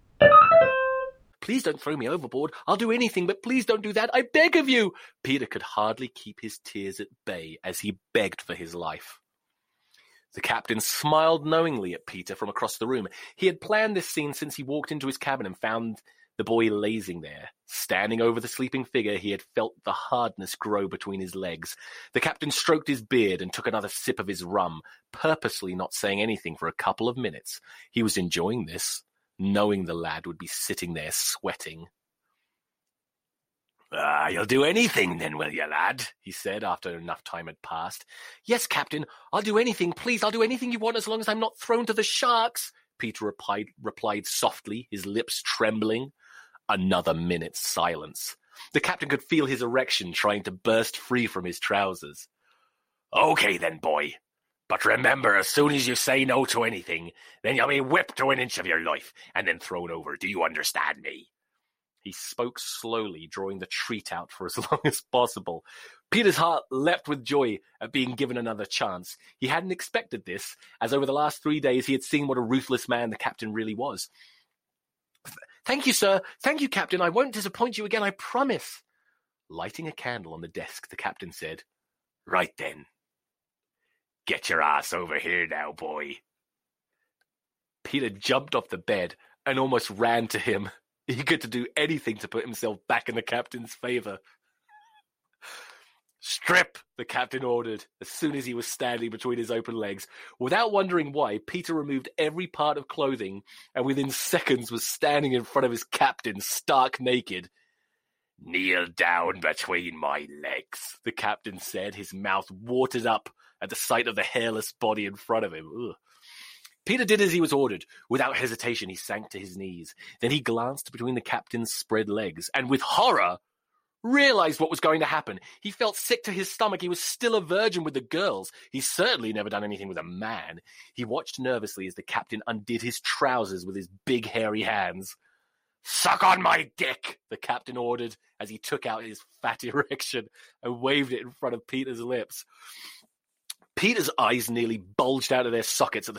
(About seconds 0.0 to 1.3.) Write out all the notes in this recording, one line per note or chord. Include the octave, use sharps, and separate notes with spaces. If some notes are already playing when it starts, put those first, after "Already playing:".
D5
D#6
E6
E5
C5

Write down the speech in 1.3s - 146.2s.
Please don't throw me overboard. I'll do anything, but please don't do that. I beg of you. Peter could hardly keep his tears at bay as he begged for his life. The captain smiled knowingly at Peter from across the room. He had planned this scene since he walked into his cabin and found the boy lazing there. Standing over the sleeping figure, he had felt the hardness grow between his legs. The captain stroked his beard and took another sip of his rum, purposely not saying anything for a couple of minutes. He was enjoying this, knowing the lad would be sitting there sweating. Ah, you'll do anything then, will you, lad? he said after enough time had passed. Yes, Captain, I'll do anything. Please, I'll do anything you want as long as I'm not thrown to the sharks, Peter replied, replied softly, his lips trembling. Another minute's silence. The captain could feel his erection trying to burst free from his trousers. Okay then, boy. But remember, as soon as you say no to anything, then you'll be whipped to an inch of your life and then thrown over. Do you understand me? He spoke slowly, drawing the treat out for as long as possible. Peter's heart leapt with joy at being given another chance. He hadn't expected this, as over the last three days he had seen what a ruthless man the captain really was. Thank you, sir. Thank you, captain. I won't disappoint you again, I promise. Lighting a candle on the desk, the captain said, Right then. Get your ass over here now, boy. Peter jumped off the bed and almost ran to him. He to do anything to put himself back in the captain's favor. Strip, the captain ordered, as soon as he was standing between his open legs. Without wondering why, Peter removed every part of clothing and within seconds was standing in front of his captain, stark naked. Kneel down between my legs, the captain said, his mouth watered up at the sight of the hairless body in front of him. Ugh. Peter did as he was ordered. Without hesitation, he sank to his knees. Then he glanced between the captain's spread legs, and with horror, realized what was going to happen. He felt sick to his stomach. He was still a virgin with the girls. He certainly never done anything with a man. He watched nervously as the captain undid his trousers with his big hairy hands. Suck on my dick, the captain ordered as he took out his fat erection and waved it in front of Peter's lips. Peter's eyes nearly bulged out of their sockets at the